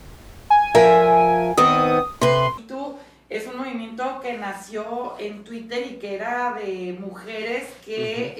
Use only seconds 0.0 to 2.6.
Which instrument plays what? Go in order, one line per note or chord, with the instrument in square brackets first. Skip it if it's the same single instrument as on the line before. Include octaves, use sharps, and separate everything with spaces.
[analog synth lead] G#5
[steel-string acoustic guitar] F3 A#4 E5
[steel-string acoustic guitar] D#3 B3 C4 [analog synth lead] D#6
[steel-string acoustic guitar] C3 B4 [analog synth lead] C6